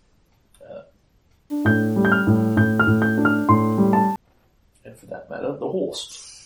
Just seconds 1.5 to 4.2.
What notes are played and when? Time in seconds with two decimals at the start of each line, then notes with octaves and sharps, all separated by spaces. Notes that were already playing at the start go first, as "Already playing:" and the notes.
Already playing: D4
1.65 A2 G6
1.96 G3
2.05 G6
2.12 F6
2.27 A2
2.56 A2 G6
2.79 F6
2.87 A2
3.02 G6
3.17 D4
3.25 F6
3.49 A2 C6
3.78 G3
3.93 A5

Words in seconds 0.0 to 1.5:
Uh,